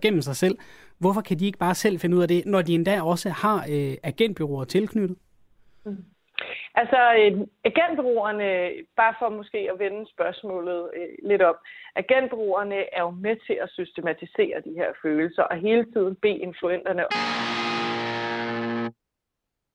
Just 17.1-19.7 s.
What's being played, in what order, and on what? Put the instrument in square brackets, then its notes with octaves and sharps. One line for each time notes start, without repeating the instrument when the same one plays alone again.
[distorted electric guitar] A#2 G#4